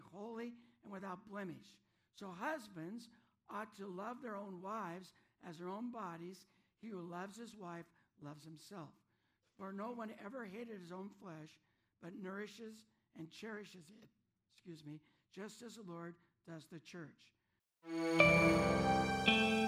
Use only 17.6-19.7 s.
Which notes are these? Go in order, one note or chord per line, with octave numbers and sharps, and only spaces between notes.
E3 C#7
C2 F2 D5
G5
A3